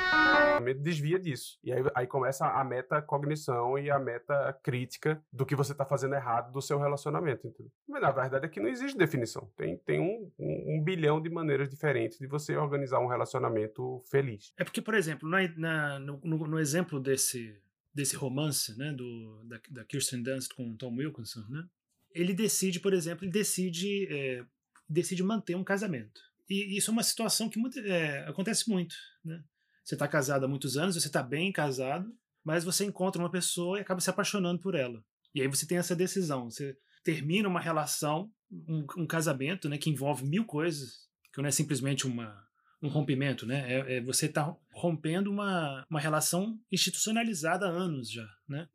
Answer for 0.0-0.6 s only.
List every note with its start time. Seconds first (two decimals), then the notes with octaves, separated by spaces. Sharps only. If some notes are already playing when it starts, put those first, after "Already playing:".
Already playing: F#4
0.12 D#4
0.26 C#4
0.34 D4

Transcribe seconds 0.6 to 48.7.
desvia disso. E aí, aí começa a metacognição e a meta crítica do que você está fazendo errado do seu relacionamento. Entendeu? Mas na verdade é que não existe definição. Tem, tem um, um, um bilhão de maneiras diferentes de você organizar um relacionamento feliz. É porque, por exemplo, na, na, no, no, exemplo desse, desse romance, né, do, da, da Kirsten Dunst com Tom Wilkinson, né, ele decide, por exemplo, ele decide, é, decide manter um casamento. E isso é uma situação que muito, é, acontece muito, né? Você está casado há muitos anos, você está bem casado, mas você encontra uma pessoa e acaba se apaixonando por ela. E aí você tem essa decisão, você termina uma relação, um, um casamento, né, que envolve mil coisas, que não é simplesmente uma um rompimento, né? É, é você está rompendo uma, uma relação institucionalizada há anos já, né?